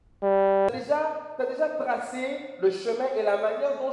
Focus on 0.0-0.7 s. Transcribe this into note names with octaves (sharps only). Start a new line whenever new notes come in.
G3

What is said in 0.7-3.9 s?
déjà, as déjà tracé le chemin et la manière dont